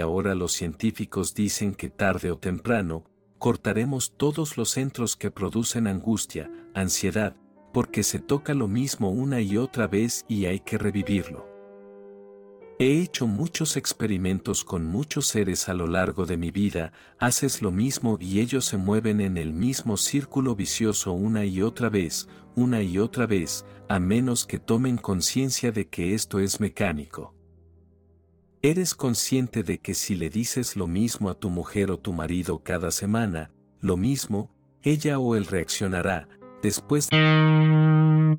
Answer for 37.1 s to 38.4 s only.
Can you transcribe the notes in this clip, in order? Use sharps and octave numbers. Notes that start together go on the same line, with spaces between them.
D#3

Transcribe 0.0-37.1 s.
ahora los científicos dicen que tarde o temprano, cortaremos todos los centros que producen angustia, ansiedad, porque se toca lo mismo una y otra vez y hay que revivirlo. He hecho muchos experimentos con muchos seres a lo largo de mi vida, haces lo mismo y ellos se mueven en el mismo círculo vicioso una y otra vez, una y otra vez, a menos que tomen conciencia de que esto es mecánico. Eres consciente de que si le dices lo mismo a tu mujer o tu marido cada semana, lo mismo, ella o él reaccionará, después